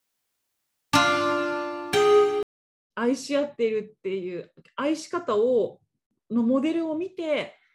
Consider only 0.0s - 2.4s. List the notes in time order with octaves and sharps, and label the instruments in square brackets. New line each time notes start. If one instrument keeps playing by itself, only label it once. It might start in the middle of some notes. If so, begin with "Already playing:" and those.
[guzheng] D4 F4
[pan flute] G#4 [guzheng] G5